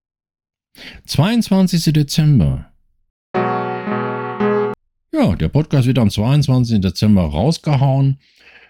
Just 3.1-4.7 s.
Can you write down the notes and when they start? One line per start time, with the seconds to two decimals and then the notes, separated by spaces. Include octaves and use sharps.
3.34 B2 F#3 G#3 F#4
3.87 B2 G#3
4.40 B2 G#3 G#4